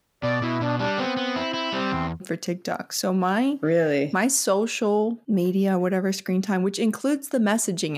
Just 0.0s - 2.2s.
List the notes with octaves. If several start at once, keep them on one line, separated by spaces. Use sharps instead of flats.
B2 D5
B2 E4
B2 D4
G3 D4
B3 C4
B3
E4
E4
G3 C4
E2